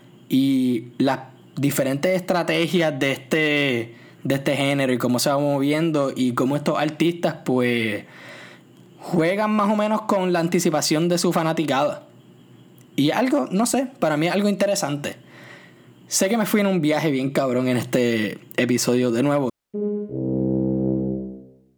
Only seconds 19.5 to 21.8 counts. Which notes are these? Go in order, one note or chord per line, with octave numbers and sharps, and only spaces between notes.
G#3
C2